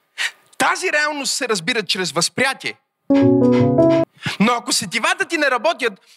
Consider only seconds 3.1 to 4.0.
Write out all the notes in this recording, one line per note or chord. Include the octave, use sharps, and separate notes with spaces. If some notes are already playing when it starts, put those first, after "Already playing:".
Already playing: C#4
B2
B3
C#3
E4